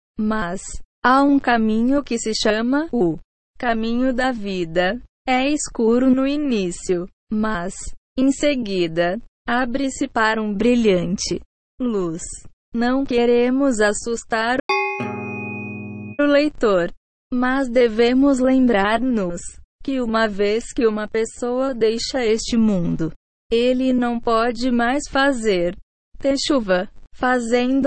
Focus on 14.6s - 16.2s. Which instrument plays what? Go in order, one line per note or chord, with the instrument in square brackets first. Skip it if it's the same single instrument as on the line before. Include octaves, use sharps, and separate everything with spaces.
[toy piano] G4 [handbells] G#5 C7 [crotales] D#7
[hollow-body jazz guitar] G#2 B2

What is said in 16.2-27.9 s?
o leitor, mas devemos lembrar-nos que uma vez que uma pessoa deixa este mundo, ele não pode mais fazer chuva, fazendo